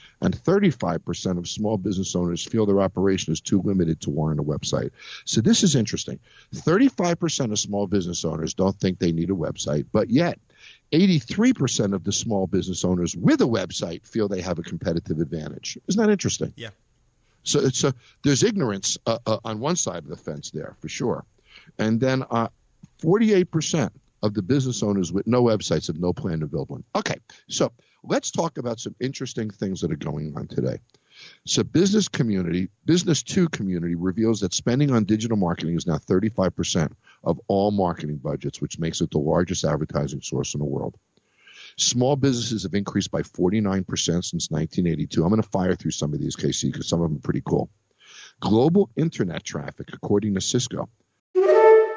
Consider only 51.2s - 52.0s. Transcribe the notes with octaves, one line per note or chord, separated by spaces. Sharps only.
F#4
G4
D#5
A4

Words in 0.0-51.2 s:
and 35% of small business owners feel their operation is too limited to warrant a website. So this is interesting. 35% of small business owners don't think they need a website, but yet 83% of the small business owners with a website feel they have a competitive advantage. Isn't that interesting? Yeah. So it's a, there's ignorance uh, uh, on one side of the fence there for sure, and then uh, 48% of the business owners with no websites have no plan to build one. Okay, so let's talk about some interesting things that are going on today. So, business community, business to community reveals that spending on digital marketing is now 35% of all marketing budgets, which makes it the largest advertising source in the world. Small businesses have increased by 49% since 1982. I'm going to fire through some of these, Casey, because some of them are pretty cool. Global internet traffic, according to Cisco,